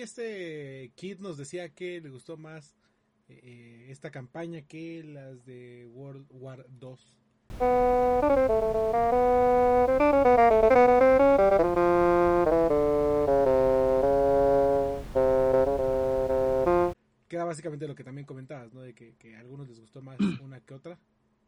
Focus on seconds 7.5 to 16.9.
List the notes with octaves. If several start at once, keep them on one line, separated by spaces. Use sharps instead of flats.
B3
D4
C#4
C4
A3
A3
A3
A#3
B3
C4
D4
C#4
B3
A#3
A3
A3
C4
B3
B3
C4
C#4
G3
G3
E3
F3
F3
D#3
E3
D3
C#3
C3
C#3
C3
C3
C#3
C3
C3
F3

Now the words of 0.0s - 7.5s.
Este Kid nos decía que le gustó más eh, esta campaña que las de World War 2.